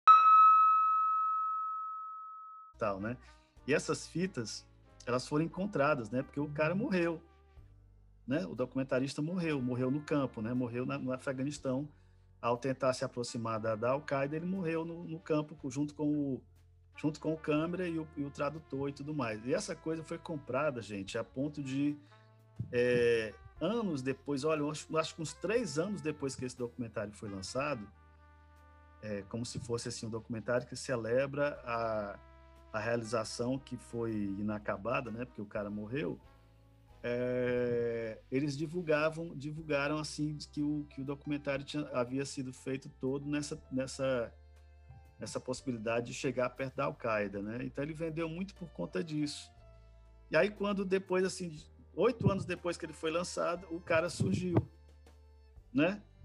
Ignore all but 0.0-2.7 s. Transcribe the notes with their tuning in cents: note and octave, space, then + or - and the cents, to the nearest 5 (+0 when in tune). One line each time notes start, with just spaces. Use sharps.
E6 -40